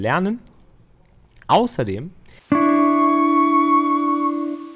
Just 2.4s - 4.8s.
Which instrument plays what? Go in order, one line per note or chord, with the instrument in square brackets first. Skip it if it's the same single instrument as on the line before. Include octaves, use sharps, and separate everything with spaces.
[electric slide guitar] D4 E4 [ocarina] C#6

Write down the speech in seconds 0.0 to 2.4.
lernen. Außerdem